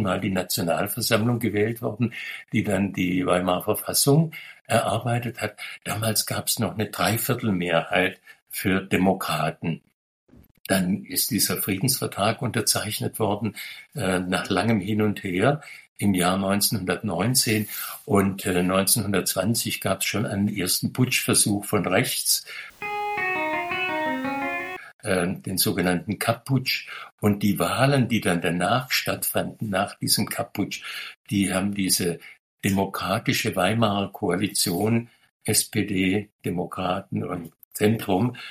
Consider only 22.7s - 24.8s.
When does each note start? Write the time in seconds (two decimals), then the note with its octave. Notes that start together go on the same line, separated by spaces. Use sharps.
22.82 G#4
23.17 F#4
23.35 D#4
23.53 F4
23.71 F#4
23.89 D#4
24.06 C4
24.25 C#4
24.42 F4
24.60 F#4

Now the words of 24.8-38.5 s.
äh, den sogenannten Kapp-Putsch. Und die Wahlen, die dann danach stattfanden, nach diesem Kapp-Putsch, die haben diese demokratische Weimarer Koalition, SPD, Demokraten und Zentrum